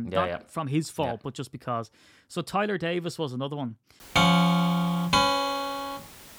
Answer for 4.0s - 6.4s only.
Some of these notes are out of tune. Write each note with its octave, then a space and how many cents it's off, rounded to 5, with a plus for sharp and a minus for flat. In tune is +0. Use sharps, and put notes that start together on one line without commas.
F3 -10 C#4 +10 F#5 +0
C#4 +0 B4 +30